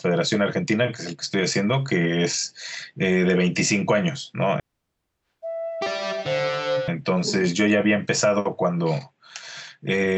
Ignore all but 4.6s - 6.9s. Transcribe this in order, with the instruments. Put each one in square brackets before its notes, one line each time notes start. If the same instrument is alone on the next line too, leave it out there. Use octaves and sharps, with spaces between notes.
[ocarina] E5
[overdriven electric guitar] G4 D5
[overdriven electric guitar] D3 [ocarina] C5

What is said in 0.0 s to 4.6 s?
Federación Argentina, que es el que estoy haciendo, que es eh, de 25 años, ¿no?